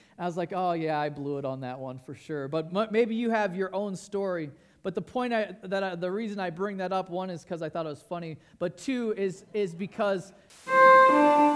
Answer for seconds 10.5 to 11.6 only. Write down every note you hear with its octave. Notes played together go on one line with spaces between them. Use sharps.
C5
D4